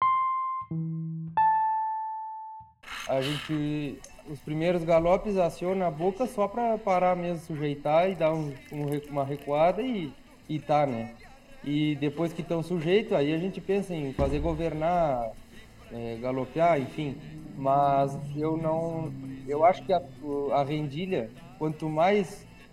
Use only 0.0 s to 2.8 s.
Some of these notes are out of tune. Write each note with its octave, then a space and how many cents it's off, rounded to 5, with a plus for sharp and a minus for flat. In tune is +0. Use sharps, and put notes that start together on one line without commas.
C6 +0
E3 -30
A5 -5